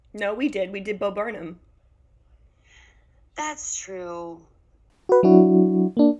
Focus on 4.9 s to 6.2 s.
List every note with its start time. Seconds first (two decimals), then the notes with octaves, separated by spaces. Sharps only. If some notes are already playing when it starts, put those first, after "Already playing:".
5.09 F#4 B4
5.23 F#3 D4 E4 F#4
5.97 A#3 D4